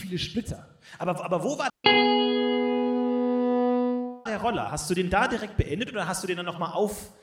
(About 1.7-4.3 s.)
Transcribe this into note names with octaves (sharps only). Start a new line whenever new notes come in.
B3 G#4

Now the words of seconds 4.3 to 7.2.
der Roller? Hast du den da direkt beendet oder hast du den dann nochmal